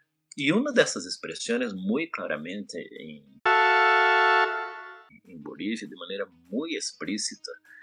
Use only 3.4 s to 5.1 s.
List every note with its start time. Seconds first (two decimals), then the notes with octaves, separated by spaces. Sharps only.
3.46 F#4 A4 E5 F5 A5 C#6